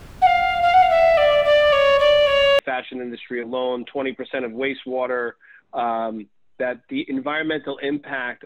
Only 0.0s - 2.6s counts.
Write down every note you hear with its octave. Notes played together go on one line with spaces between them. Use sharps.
F#5
F5
F5
F#5
F5
E5
D5
D5
C#5
D5
C#5